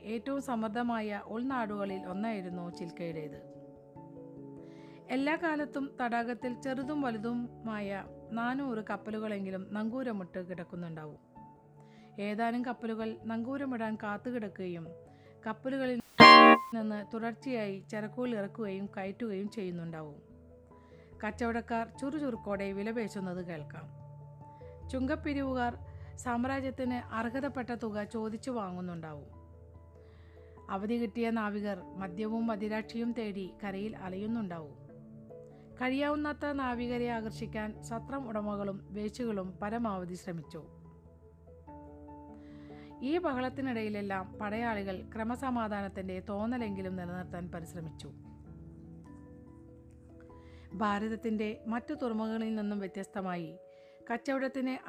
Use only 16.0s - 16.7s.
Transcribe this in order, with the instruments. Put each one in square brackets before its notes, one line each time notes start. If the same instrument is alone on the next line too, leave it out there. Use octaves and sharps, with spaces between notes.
[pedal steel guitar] A#3 D#4 G4 C#5 [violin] C6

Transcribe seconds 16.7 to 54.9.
നിന്ന് തുടർച്ചയായി ചരക്കുകൾ ഇറക്കുകയും കയറ്റുകയും ചെയ്യുന്നുണ്ടാവും. കച്ചവടക്കാർ ചുറുചുറുക്കോടെ വിലപേശുന്നത് കേൾക്കാം. ചുങ്കപ്പിരിവുകാർ സാമ്രാജ്യത്തിന് അർഹതപ്പെട്ട തുക ചോദിച്ചു വാങ്ങുന്നുണ്ടാവും. അവധി കിട്ടിയ നാവികർ മദ്യവും മദിരാക്ഷിയും തേടി കരയിൽ അലയുന്നുണ്ടാവും. കഴിയാവുന്നത്ര നാവികരെ ആകർഷിക്കാൻ സത്രം ഉടമകളും വേശുകളും പരമാവധി ശ്രമിച്ചു. ഈ ബഹളത്തിനിടയിലെല്ലാം പടയാളികൾ ക്രമസമാധാനത്തിന്റെ തോന്നലെങ്കിലും നിലനിർത്താൻ പരിശ്രമിച്ചു. ഭാരതത്തിന്റെ മറ്റു തുറമുഖങ്ങളിൽ നിന്നും വ്യത്യസ്തമായി കച്ചവടത്തിന്